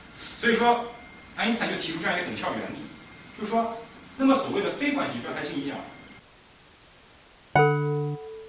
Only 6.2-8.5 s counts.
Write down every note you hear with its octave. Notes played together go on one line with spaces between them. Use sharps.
D3 A4 F#5 B5